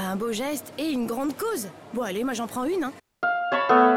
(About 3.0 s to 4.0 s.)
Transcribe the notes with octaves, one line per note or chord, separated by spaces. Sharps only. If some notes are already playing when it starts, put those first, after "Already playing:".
F5
C#5 A5 B5 C#6
A3 B3 A4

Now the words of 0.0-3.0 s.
un beau geste et une grande cause. Bon allez, moi j'en prends une. Hein.